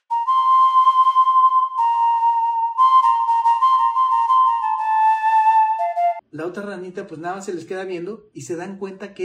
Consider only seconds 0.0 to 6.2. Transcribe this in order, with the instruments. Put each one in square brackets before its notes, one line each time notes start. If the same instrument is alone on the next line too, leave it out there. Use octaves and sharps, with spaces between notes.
[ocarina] A#5
C6
A#5
C6
A#5
A#5
A#5
C6
A#5
C6
A#5
C6
A#5
A5
A5
F5
F5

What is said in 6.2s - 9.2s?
La otra ranita pues nada más se les queda viendo y se dan cuenta que